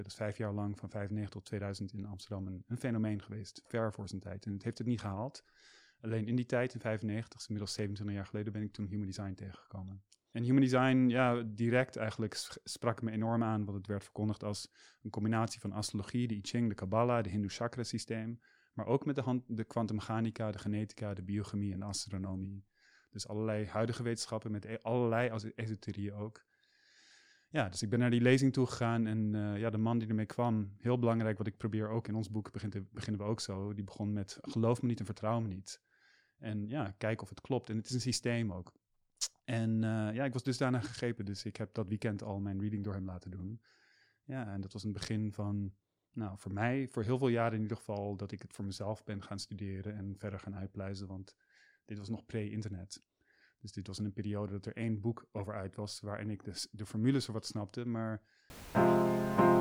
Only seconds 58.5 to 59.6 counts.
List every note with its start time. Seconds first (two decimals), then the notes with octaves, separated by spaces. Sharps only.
58.75 C3 F3 G#3 C4 F4
59.37 C3 F3 G#3 C4 F4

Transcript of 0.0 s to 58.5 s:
Dat is vijf jaar lang, van 95 tot 2000 in Amsterdam, een, een fenomeen geweest. Ver voor zijn tijd. En het heeft het niet gehaald. Alleen in die tijd, in 95, inmiddels 27 jaar geleden, ben ik toen Human Design tegengekomen. En Human Design, ja, direct eigenlijk sprak me enorm aan, want het werd verkondigd als een combinatie van astrologie, de I Ching, de Kabbalah, de Hindoe chakra systeem, maar ook met de, hand, de kwantummechanica, de genetica, de biochemie en de astronomie. Dus allerlei huidige wetenschappen met e- allerlei esoterieën ook. Ja, dus ik ben naar die lezing toe gegaan en eh, ja, de man die ermee kwam, heel belangrijk, wat ik probeer ook in ons boek, beginnen we ook zo, die begon met geloof me niet en vertrouw me niet. En ja, kijk of het klopt. En het is een systeem ook. En eh, ja, ik was dus daarna gegrepen, dus ik heb dat weekend al mijn reading door hem laten doen. Ja, en dat was een begin van, nou, voor mij, voor heel veel jaren in ieder geval, dat ik het voor mezelf ben gaan studeren en verder gaan uitpluizen, want dit was nog pre-internet. Dus dit was in een periode dat er één boek over uit was, waarin ik dus de formules er wat snapte, maar